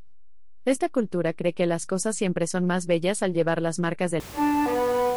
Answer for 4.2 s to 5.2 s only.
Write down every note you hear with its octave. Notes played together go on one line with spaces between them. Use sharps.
D4
B3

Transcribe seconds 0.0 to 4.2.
Esta cultura cree que las cosas siempre son más bellas al llevar las marcas de